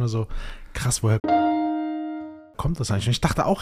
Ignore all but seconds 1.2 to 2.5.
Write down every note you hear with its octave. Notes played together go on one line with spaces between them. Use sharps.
D#4 F5